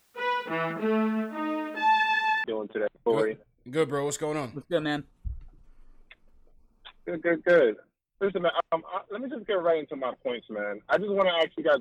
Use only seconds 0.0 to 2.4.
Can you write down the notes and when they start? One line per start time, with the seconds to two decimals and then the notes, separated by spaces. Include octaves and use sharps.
0.19 B4
0.50 E3
0.80 A3
1.32 D#4
1.78 A5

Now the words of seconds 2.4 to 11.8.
doing today, Corey? Good, good bro. What's going on? What's good, man? Good, good, good. Listen, man, um, I, let me just get right into my points, man. I just want to ask you guys